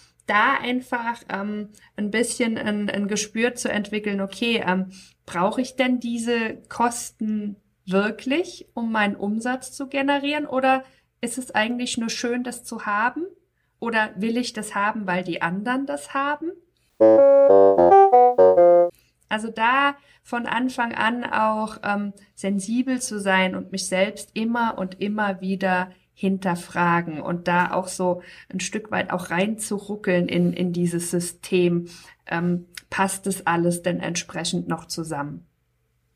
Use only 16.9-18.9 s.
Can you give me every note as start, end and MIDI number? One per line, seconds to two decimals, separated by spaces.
17.01 17.14 45
17.18 17.45 61
17.49 17.72 43
17.77 17.89 41
17.91 18.05 67
18.12 18.28 59
18.38 18.51 42
18.57 18.82 53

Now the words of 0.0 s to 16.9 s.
Da einfach ähm, ein bisschen ein, ein Gespür zu entwickeln, okay, ähm, brauche ich denn diese Kosten wirklich, um meinen Umsatz zu generieren oder ist es eigentlich nur schön, das zu haben oder will ich das haben, weil die anderen das haben?